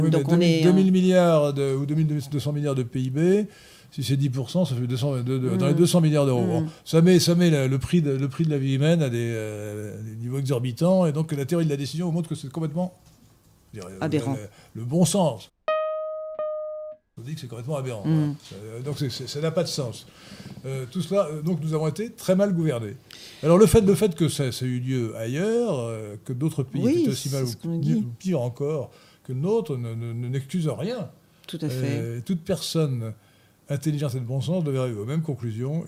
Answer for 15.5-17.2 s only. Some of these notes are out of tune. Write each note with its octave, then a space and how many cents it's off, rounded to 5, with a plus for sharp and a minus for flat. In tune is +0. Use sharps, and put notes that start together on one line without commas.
D#5 +10
D#5 -20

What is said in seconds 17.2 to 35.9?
On dit que c'est complètement aberrant. Mm. Voilà. Ça- Donc ça n'a pas de sens. Euh, tout cela, euh, donc nous avons été très mal gouvernés. Alors le fait, le fait que ça, ça a eu lieu ailleurs, euh, que d'autres pays Oui, étaient aussi mal ou pire encore que le nôtre, ne- ne- ne- n'excuse rien. Tout à fait. Euh, toute personne intelligente et de bon sens devait arriver aux mêmes conclusions.